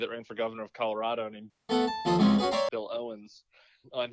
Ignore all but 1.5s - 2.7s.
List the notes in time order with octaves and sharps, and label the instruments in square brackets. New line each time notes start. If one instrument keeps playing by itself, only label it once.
[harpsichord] A3 B3 A4 F#5
A5
D#2 F3 A4 C5 D#6
C#2 G#2 C3 E3 G#3 C#4
C#4 F#4 G#4 B4
C#5 D5 E5 G5 A#5 C6